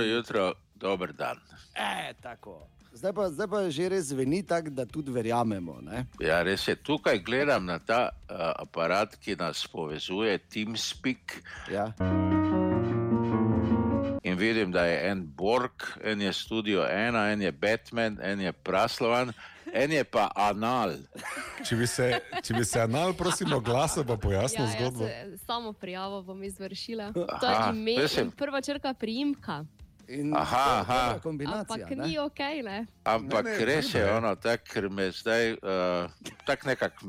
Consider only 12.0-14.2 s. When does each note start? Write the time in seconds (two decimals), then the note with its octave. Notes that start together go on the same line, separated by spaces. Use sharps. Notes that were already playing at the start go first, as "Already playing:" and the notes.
Already playing: F#2 A#4
12.11 D#4
12.31 D#4
12.51 F#3
12.71 A#2
12.91 A#2
13.11 A#3
13.32 A2
13.51 F2
13.71 A#3
13.91 C#4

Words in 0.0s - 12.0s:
jutro, dober dan. E, tako. Zdaj pa, zdaj pa že res zveni tako, da tudi verjamemo. Ne? Ja, res je. Tukaj gledam na ta uh, aparat, ki nas povezuje, TeamSpeak. Ja.